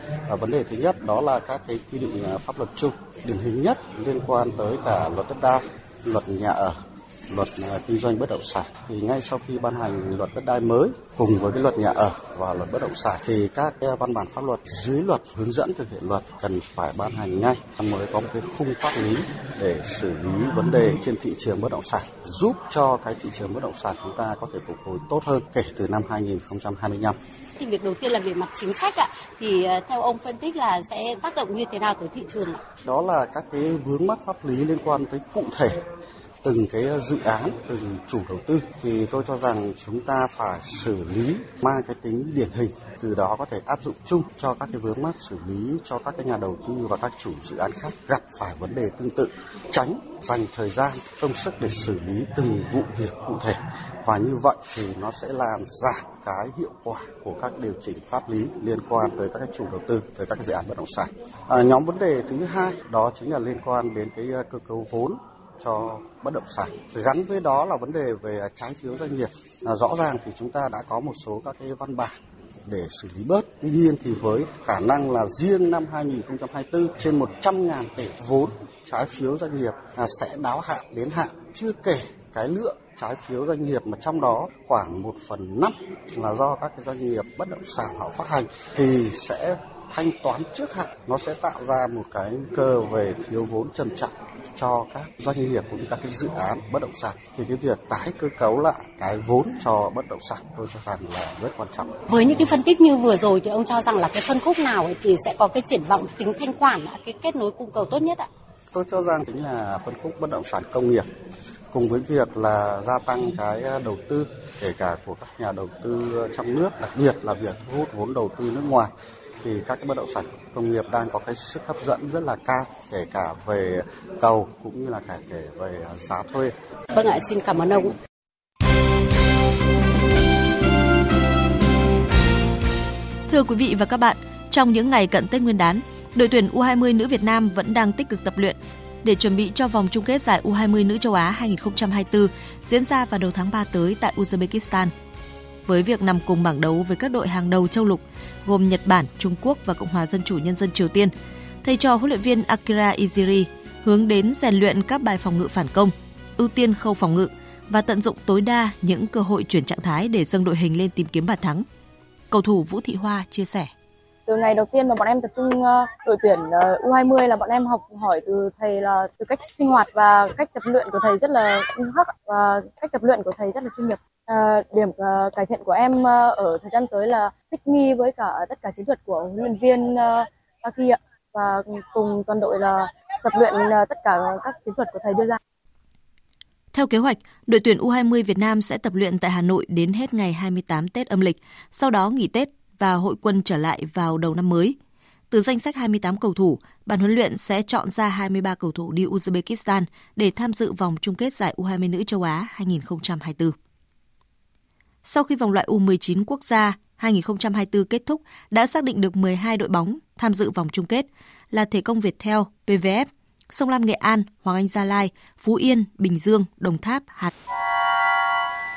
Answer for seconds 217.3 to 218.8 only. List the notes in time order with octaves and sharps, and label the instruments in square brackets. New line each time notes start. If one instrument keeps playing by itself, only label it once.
[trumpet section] C#5 F5 G5 A#5 B5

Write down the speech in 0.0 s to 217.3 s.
Và vấn đề thứ nhất đó là các cái quy định ờ, pháp luật chung. Điển hình nhất liên quan tới cả luật đất đai, luật nhà ở luật à, kinh doanh bất động sản. Thì ngay sau khi ban hành luật đất đai mới cùng với cái luật nhà ở và luật bất động sản thì các cái văn bản pháp luật dưới luật hướng dẫn thực hiện luật cần phải ban hành ngay. Mới có một cái khung pháp lý để xử lý vấn đề trên thị trường bất động sản giúp cho cái thị trường bất động sản chúng ta có thể phục hồi tốt hơn kể từ năm 2025 thì việc đầu tiên là về mặt chính sách ạ. Thì ờ, theo ông phân tích là sẽ tác động như thế nào tới thị trường ạ? Đó là các cái vướng mắc pháp lý liên quan tới cụ thể từng cái dự án, từng chủ đầu tư thì tôi cho rằng chúng ta phải xử lý mang cái tính điển hình từ đó có thể áp dụng chung cho các cái vướng mắc xử lý cho các cái nhà đầu tư và các chủ dự án khác gặp phải vấn đề tương tự tránh dành thời gian công sức để xử lý từng vụ việc cụ thể. Và như vậy thì nó sẽ làm giảm cái hiệu quả của các điều chỉnh pháp lý liên quan tới các chủ đầu tư tới các dự án bất động sản. À, nhóm vấn đề thứ hai đó chính là liên quan đến cái ờ, cơ cấu vốn cho bất động sản. Gắn với đó là vấn đề về à, trái phiếu doanh nghiệp. À, rõ ràng thì chúng ta đã có một số các cái văn bản để xử lý bớt. Tuy nhiên thì với khả năng là riêng năm 2024 trên 100.000 tỷ vốn trái phiếu doanh nghiệp à, sẽ đáo hạn đến hạn chưa kể cái lượng trái phiếu doanh nghiệp mà trong đó khoảng 1 phần 5 là do các cái doanh nghiệp bất động sản họ phát hành thì sẽ thanh toán trước hạn nó sẽ tạo ra một cái cơ về thiếu vốn trầm trọng cho các doanh nghiệp cũng như các cái dự án bất động sản thì cái việc tái cơ cấu lại cái vốn cho bất động sản tôi cho rằng là rất quan trọng. Với những cái phân tích như vừa rồi thì ông cho rằng là cái phân khúc nào thì sẽ có cái triển vọng tính thanh khoản cái kết nối cung cầu tốt nhất ạ? Tôi cho rằng chính là phân khúc bất động sản công nghiệp cùng với việc là gia tăng cái đầu tư kể cả của các nhà đầu tư trong nước đặc biệt là việc thu hút vốn đầu tư nước ngoài thì các cái bất động sản công nghiệp đang có cái sức hấp dẫn rất là cao kể cả về cầu cũng như là cả kể về giá thuê. Vâng ạ, xin cảm ơn ông. Thưa quý vị và các bạn, trong những ngày cận Tết Nguyên đán, đội tuyển U20 nữ Việt Nam vẫn đang tích cực tập luyện để chuẩn bị cho vòng chung kết giải U20 nữ châu Á 2024 diễn ra vào đầu tháng 3 tới tại Uzbekistan với việc nằm cùng bảng đấu với các đội hàng đầu châu lục gồm Nhật Bản, Trung Quốc và Cộng hòa Dân chủ Nhân dân Triều Tiên. Thầy trò huấn luyện viên Akira Iziri hướng đến rèn luyện các bài phòng ngự phản công, ưu tiên khâu phòng ngự và tận dụng tối đa những cơ hội chuyển trạng thái để dâng đội hình lên tìm kiếm bàn thắng. Cầu thủ Vũ Thị Hoa chia sẻ. Từ ngày đầu tiên mà bọn em tập trung ờ, đội tuyển ờ, U20 là bọn em học hỏi từ thầy là từ cách sinh hoạt và cách tập luyện của thầy rất là khắc và cách tập luyện của thầy rất là chuyên nghiệp. À, điểm uh, cải thiện của em uh, ở thời gian tới là thích nghi với cả tất cả chiến thuật của huấn luyện viên uh, Aki ạ và cùng toàn đội là tập luyện uh, tất cả các chiến thuật của thầy đưa ra. Theo kế hoạch, đội tuyển U20 Việt Nam sẽ tập luyện tại Hà Nội đến hết ngày 28 Tết âm lịch, sau đó nghỉ Tết và hội quân trở lại vào đầu năm mới. Từ danh sách 28 cầu thủ, ban huấn luyện sẽ chọn ra 23 cầu thủ đi Uzbekistan để tham dự vòng chung kết giải U20 nữ châu Á 2024. Sau khi vòng loại U19 quốc gia 2024 kết thúc, đã xác định được 12 đội bóng tham dự vòng chung kết là Thể công Việt Theo PVF, Sông Lam Nghệ An, Hoàng Anh Gia Lai, Phú Yên, Bình Dương, Đồng Tháp, Hà